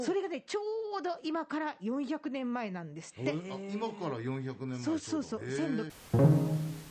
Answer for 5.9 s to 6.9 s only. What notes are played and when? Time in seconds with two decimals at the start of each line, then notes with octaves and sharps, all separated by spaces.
6.14 A#2
6.19 C#3
6.24 D#3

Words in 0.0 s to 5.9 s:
それがね、ちょ うど今から400年前なんですって。あ今から400年前そうそうそう、へー。